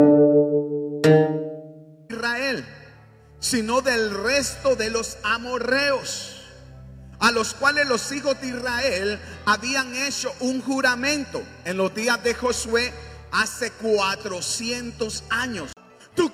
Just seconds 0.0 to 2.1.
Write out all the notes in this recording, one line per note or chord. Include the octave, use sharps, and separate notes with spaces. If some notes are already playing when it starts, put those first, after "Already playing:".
Already playing: D3
D#3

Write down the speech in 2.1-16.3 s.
Israel, sino del resto de los amorreos, a los cuales los hijos de Israel habían hecho un juramento en los días de Josué hace 400 años. ¿Tú